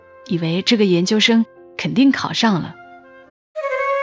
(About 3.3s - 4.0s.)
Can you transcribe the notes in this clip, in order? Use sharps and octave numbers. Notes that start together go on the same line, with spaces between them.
D#5
C#5
C5
C#5